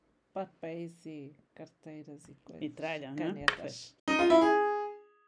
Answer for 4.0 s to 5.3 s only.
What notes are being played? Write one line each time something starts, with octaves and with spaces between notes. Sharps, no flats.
D#4
F4
E4
G#4